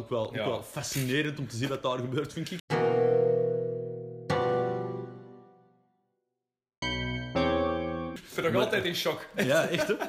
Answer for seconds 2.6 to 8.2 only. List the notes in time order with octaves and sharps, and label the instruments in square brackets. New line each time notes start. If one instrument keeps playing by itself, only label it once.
[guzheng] B2 E3 A#3 F#4 D#5
B2 F3 G3 F#4 D5
[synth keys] B1 B5 G6 C#7
E2 C4 C#5 C#6 D6 G6